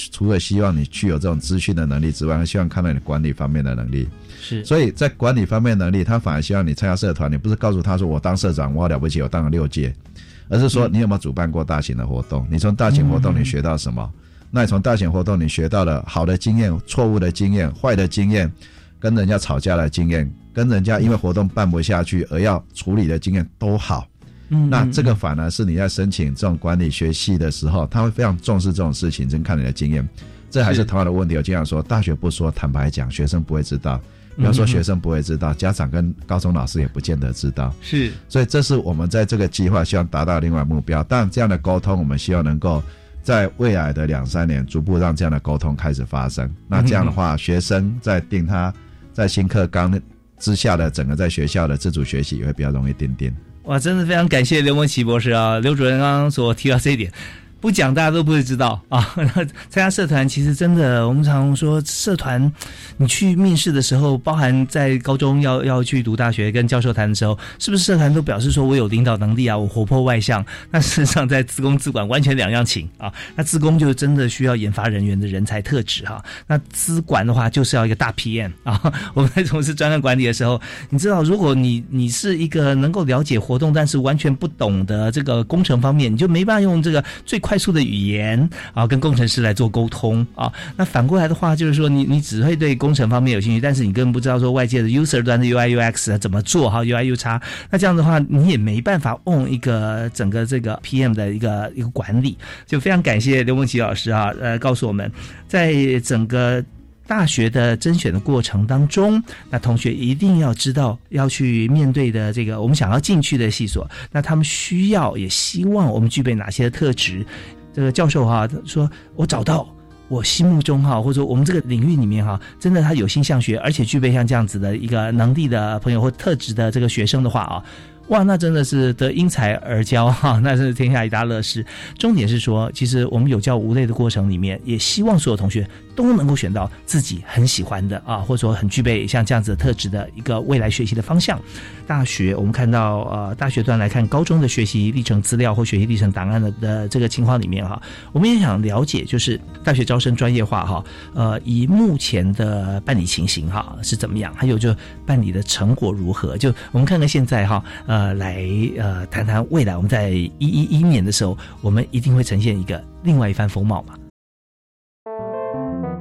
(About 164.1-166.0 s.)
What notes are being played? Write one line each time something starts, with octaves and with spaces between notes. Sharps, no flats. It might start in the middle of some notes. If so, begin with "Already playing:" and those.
A3
A#2 G3
C5
C#3 C4
E2 F3
D#3 B3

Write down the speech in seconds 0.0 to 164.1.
除了希望你具有这种资讯的能力之外，还希望看到你管理方面的能力。是，所以在管理方面能力，他反而希望你参加社团。你不是告诉他说我当社长，我好了不起，我当了六届，而是说你有没有主办过大型的活动？你从大型活动你学到什么？那你从大型活动你学到了好的经验、错误的经验、坏的经验，跟人家吵架的经验，跟人家因为活动办不下去而要处理的经验都好。嗯，那这个反而是你在申请这种管理学系的时候，他会非常重视这种事情，真看你的经验。这还是同样的问题。我经常说，大学不说，坦白讲，学生不会知道。不要说学生不会知道，家长跟高中老师也不见得知道。是，所以这是我们在这个计划希望达到另外目标。但这样的沟通，我们希望能够。在未来的两三年，逐步让这样的沟通开始发生。那这样的话，学生在定他在新课纲之下的整个在学校的自主学习也会比较容易定定。哇，真的非常感谢刘文奇博士啊，刘主任刚刚所提到这一点。不讲大家都不会知道 啊！参加社团其实真的，我们常说社团，你去面试的时候，包含在高中要要去读大学跟教授谈的时候，是不是社团都表示说我有领导能力啊，我活泼外向？那事实上在自工自管完全两样情啊！那自工就真的需要研发人员的人才特质哈，那资管的话就是要一个大 PM 啊！我们在从事专案管理的时候，你知道，如果你你是一个能够了解活动，但是完全不懂得这个工程方面，你就没办法用这个最。快速的语言啊，跟工程师来做沟通啊。那反过来的话，就是说你你只会对工程方面有兴趣，但是你根本不知道说外界的 user 端的 UI UX 怎么做哈，UIUX。那这样的话，你也没办法 on 一个整个这个 PM 的一个一个管理。就非常感谢刘梦琪老师啊，呃，告诉我们在整个。大学的甄选的过程当中，那同学一定要知道要去面对的这个我们想要进去的系所，那他们需要也希望我们具备哪些特质？这个教授哈说，我找到我心目中哈，或者说我们这个领域里面哈，真的他有心向学，而且具备像这样子的一个能力的朋友或特质的这个学生的话啊。哇，那真的是得因材而教哈，那是天下一大乐事。重点是说，其实我们有教无类的过程里面，也希望所有同学都能够选到自己很喜欢的啊，或者说很具备像这样子的特质的一个未来学习的方向。大学我们看到呃，大学端来看高中的学习历程资料或学习历程档案的的这个情况里面哈，我们也想了解，就是大学招生专业化哈，呃，以目前的办理情形哈是怎么样，还有就办理的成果如何？就我们看看现在哈，呃，来呃，谈谈未来。我们在一一一年的时候，我们一定会呈现一个另外一番风貌嘛？